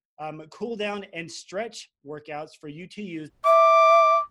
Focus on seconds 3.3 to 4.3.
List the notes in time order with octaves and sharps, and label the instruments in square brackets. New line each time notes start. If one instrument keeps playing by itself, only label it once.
[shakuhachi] E5 [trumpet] D6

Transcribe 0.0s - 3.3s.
um, cool down and stretch workouts for you to use.